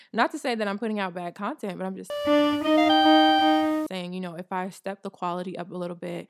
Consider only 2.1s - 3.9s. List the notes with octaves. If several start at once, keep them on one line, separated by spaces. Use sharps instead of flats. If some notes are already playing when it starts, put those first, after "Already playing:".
Already playing: D5
D4
D#4 D#5
F5
G5
D#4
D#4